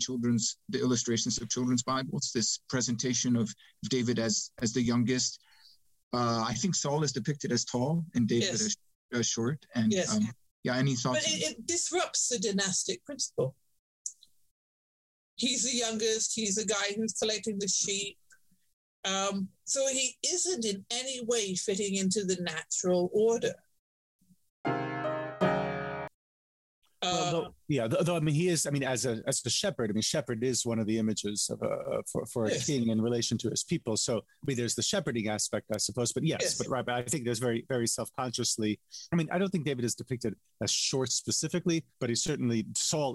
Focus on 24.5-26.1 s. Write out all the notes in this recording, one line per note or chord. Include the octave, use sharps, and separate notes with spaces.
C#2 C3 D#3 F5
D#5
D#2 C#3 F#3 D#5